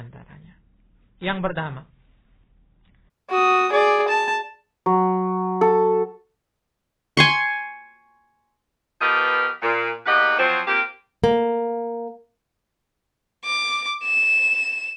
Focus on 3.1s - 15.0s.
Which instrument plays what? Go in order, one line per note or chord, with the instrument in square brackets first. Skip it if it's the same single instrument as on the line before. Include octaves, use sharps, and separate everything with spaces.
[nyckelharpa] F#4 D#6
G#4 D5
A5
[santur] F#3
A4
[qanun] G#5 C6 C#6
[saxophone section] F3 B3 G4 A#4 B4 D#5
A#2
E2 A#3 G4 B4 D#5 F#5
F3 F#3 C4
A#3 C4 F4 G4
[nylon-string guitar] A#3
[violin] D6
E7